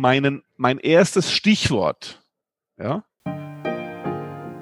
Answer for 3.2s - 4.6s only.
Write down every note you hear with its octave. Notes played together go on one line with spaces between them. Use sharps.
D3 D#5 G5
F3 A#3 D#5 G5
D3 F4 G#4
F3 A#3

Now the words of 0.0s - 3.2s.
meinen, mein erstes Stichwort. Ja,